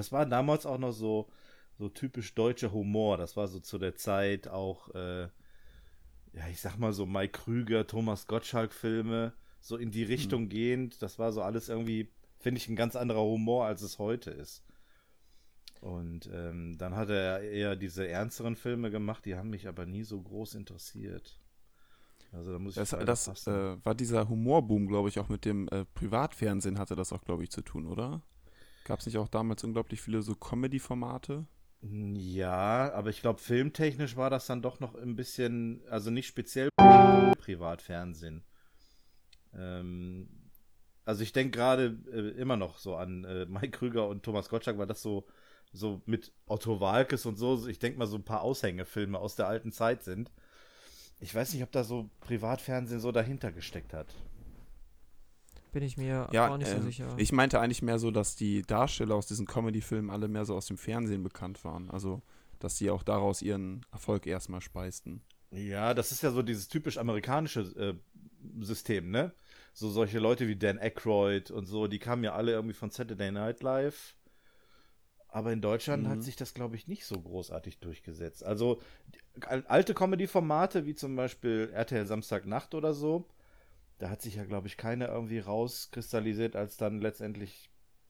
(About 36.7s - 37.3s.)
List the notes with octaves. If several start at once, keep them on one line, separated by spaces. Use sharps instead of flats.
B2 G3 G5